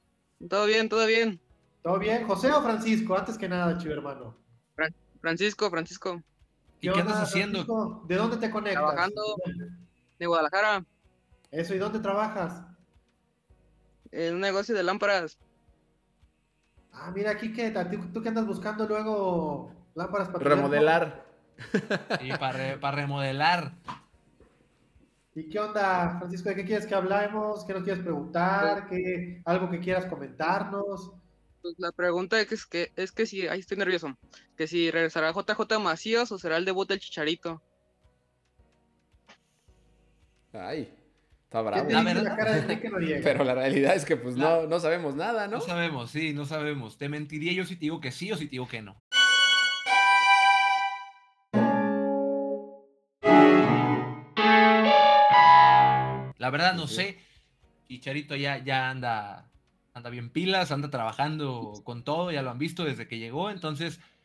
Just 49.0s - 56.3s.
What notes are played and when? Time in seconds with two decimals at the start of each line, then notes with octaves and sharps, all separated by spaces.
49.13 C#6 F#6
49.86 G5 B5
51.53 G#3 C#4 G#4 C#5 D5 A5
53.24 D#3 F#3 D4 F#4 G#4 E5
53.63 B2 D3 B3 D#4
54.38 A3 G#4 A4
54.86 C#5 D5 G#5
55.31 C2 B5